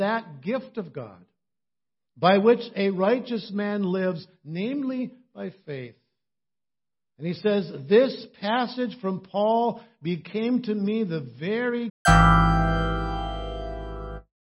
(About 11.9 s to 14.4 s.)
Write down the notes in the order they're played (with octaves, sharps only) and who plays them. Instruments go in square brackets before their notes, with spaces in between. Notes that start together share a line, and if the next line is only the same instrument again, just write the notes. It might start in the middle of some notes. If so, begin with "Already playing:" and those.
[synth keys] G#1 E3 G4 E5 F5 G6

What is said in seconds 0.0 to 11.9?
that gift of God by which a righteous man lives, namely by faith." And he says, This passage from Paul became to me the very